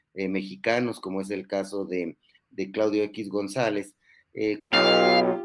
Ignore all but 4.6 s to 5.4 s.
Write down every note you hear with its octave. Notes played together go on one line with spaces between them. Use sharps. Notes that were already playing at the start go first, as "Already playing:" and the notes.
B1 F4 G4 F5